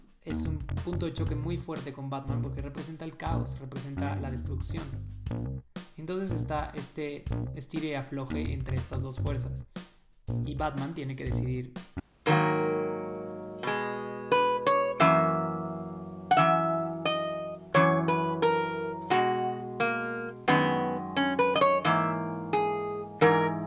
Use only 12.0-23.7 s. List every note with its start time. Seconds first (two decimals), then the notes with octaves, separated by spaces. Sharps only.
12.26 G#2 D#3 F#3 A#3 A#4
13.63 B2 G#3
14.32 B4
14.67 C#5
15.00 F#2 E3 A#3 E5
16.31 F#5
16.37 F#2 E3 E5
17.05 D#5
17.74 F#2 E3 C#5
18.08 B4
18.42 A#4
19.10 B2 G#3 F#4
19.80 A#3
20.48 F#2 D#3 G#3 B3
21.17 C#4
21.39 B4
21.56 D#5
21.61 C#5
21.85 G#2 E3 A#3 E5
22.53 G#4
23.21 G#2 E3 A#4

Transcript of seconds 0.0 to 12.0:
es un punto de choque muy fuerte con Batman porque representa el caos, representa la destrucción. Entonces está este estire afloje entre estas dos fuerzas. Y Batman tiene que decidir